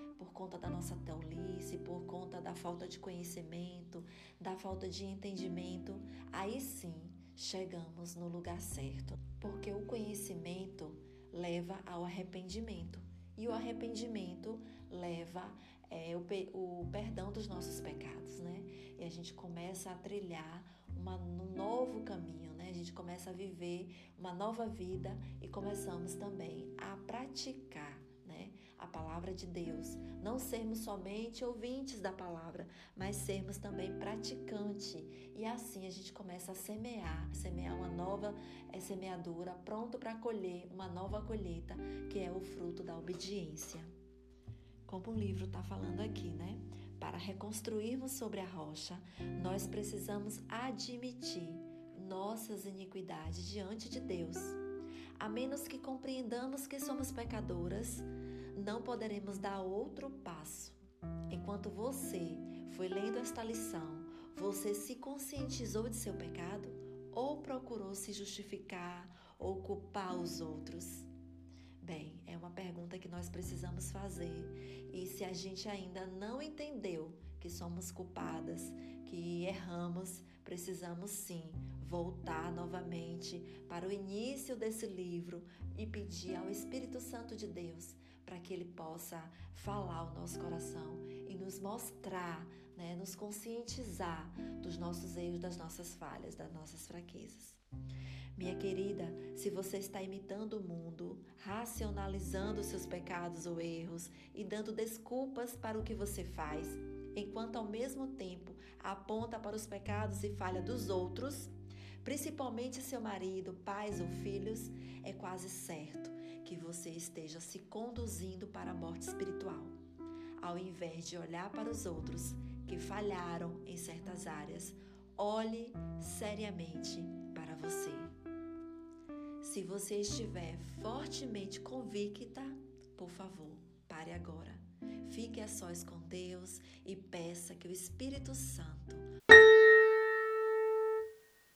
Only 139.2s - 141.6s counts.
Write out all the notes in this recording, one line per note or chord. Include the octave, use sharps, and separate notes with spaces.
A4 A#6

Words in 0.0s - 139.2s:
por conta da nossa tolice, por conta da falta de conhecimento, da falta de entendimento, aí sim chegamos no lugar certo, porque o conhecimento leva ao arrependimento e o arrependimento leva é, o, o, perdão dos nossos pecados, né? E a gente começa a trilhar uma, um novo caminho, né? A gente começa a viver uma nova vida e começamos também a praticar? A palavra de Deus. Não sermos somente ouvintes da palavra, mas sermos também praticantes. E assim a gente começa a semear, semear uma nova é, semeadura, pronto para colher uma nova colheita, que é o fruto da obediência. Como o livro está falando aqui, né? Para reconstruirmos sobre a rocha, nós precisamos admitir nossas iniquidades diante de Deus. A menos que compreendamos que somos pecadoras, não poderemos dar outro passo. Enquanto você foi lendo esta lição, você se conscientizou de seu pecado ou procurou se justificar ou culpar os outros? Bem, é uma pergunta que nós precisamos fazer. E se a gente ainda não entendeu que somos culpadas, que erramos, precisamos sim voltar novamente para o início desse livro e pedir ao Espírito Santo de Deus para que ele possa falar ao nosso coração e nos mostrar, né, nos conscientizar dos nossos erros, das nossas falhas, das nossas fraquezas. Minha querida, se você está imitando o mundo, racionalizando seus pecados ou erros e dando desculpas para o que você faz, enquanto ao mesmo tempo aponta para os pecados e falha dos outros, principalmente seu marido, pais ou filhos, é quase certo que você esteja se conduzindo para a morte espiritual, ao invés de olhar para os outros que falharam em certas áreas. Olhe seriamente para você. Se você estiver fortemente convicta, por favor, pare agora. Fique a sós com Deus e peça que o Espírito Santo